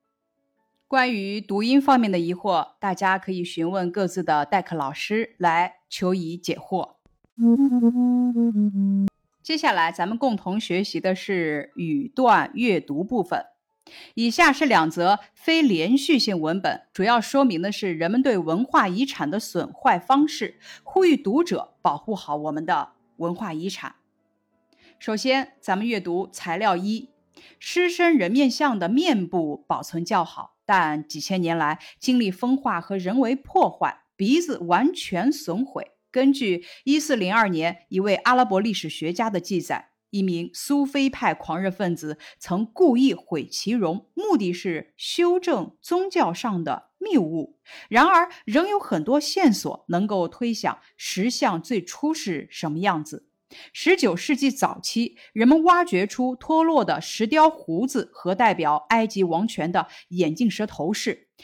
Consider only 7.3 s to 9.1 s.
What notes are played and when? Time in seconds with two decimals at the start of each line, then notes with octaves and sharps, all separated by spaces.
7.39 A#3
7.57 C#4
7.70 B3
7.81 A#3
7.93 B3
8.34 A#3
8.53 G#3
8.72 G3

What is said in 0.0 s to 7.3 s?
关于读音方面的疑惑，大家可以询问各自的代课老师来求以解惑。